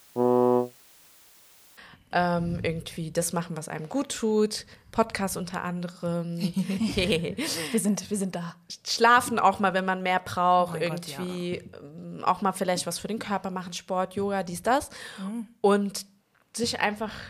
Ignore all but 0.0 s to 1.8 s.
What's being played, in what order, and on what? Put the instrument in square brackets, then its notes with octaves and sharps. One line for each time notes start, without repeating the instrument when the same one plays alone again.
[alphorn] B2